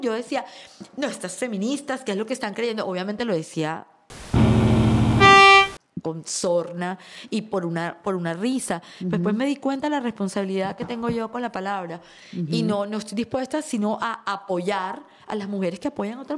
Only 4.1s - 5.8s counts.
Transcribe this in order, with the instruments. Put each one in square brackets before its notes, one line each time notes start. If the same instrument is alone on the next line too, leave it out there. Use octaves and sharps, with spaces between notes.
[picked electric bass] E1 A1
[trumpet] G4